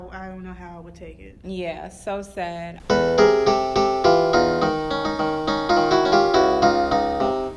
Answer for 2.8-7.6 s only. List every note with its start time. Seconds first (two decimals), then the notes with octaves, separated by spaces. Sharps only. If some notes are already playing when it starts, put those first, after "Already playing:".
2.90 E2 A4 B4
3.18 C3 G#4 A#4
3.47 C3 G4 A4
3.76 C3 G4 A4
4.04 E3 F4 G4
4.33 E2 D#4 F4
4.62 D#3 D#4
4.91 C#4
5.05 D#4
5.19 D#3
5.48 C#4 D#4
5.69 D#4 F4
5.77 D#3
5.91 E4 F#4
6.05 C#4
6.12 F4 G4
6.34 C#2 E4 F#4
6.62 C#2 D#4 F4
6.91 C#2 D#4
7.20 C3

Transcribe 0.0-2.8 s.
I, I don't know how I would take it. yeah, so sad.